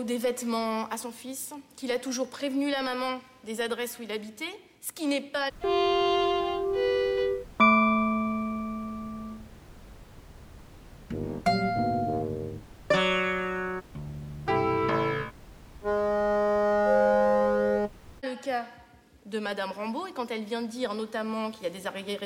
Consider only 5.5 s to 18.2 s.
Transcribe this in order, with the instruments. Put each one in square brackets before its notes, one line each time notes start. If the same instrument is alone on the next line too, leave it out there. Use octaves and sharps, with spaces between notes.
[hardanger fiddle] F4 [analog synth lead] G4
[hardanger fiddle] B4
[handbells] A3 D6 D7
[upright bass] G1 [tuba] D#2
[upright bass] A#2 [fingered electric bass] F#3 [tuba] G3 [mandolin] F5
[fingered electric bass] D2 G#2 A#3 [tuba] B2
[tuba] D#2
[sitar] F#3 D5
[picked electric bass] D2
[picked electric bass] B1 G2 C3 [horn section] E4 [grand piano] G4 [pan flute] A4
[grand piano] A1 [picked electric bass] C#3 A3
[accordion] G#3
[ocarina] C5